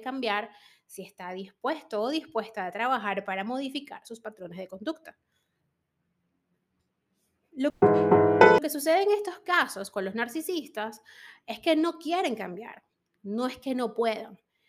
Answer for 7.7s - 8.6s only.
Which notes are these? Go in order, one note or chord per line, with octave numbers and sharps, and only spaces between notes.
G#2 E3 G#3
G#2 E3 G#3
F3 G#3 A4 B4